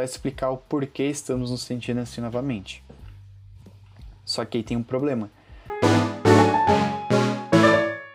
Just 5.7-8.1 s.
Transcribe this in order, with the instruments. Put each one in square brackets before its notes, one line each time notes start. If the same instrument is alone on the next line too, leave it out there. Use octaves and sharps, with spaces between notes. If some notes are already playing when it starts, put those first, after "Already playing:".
Already playing: [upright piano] G#4
[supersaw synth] G#2 E3 B3 D4
[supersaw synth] G#2 F#3 A3 D4 F#4 [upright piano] A4
[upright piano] G#5
A5
[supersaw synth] F#2 C#3 G#3 [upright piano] G#5
[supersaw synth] B2 G#3 C#4
[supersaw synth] A2 E3 A3 E4 [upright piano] C#5
[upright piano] D5
C#5